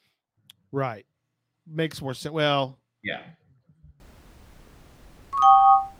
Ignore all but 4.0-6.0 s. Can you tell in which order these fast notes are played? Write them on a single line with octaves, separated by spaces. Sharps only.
C#6 D#6 G5